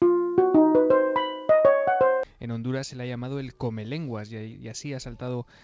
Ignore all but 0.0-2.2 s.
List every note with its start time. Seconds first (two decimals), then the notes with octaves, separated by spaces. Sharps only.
0.02 F4
0.38 F#4
0.54 D#4
0.75 B4
0.90 C5
1.16 B5
1.49 D#5
1.65 C#5
1.87 F#5
2.01 C5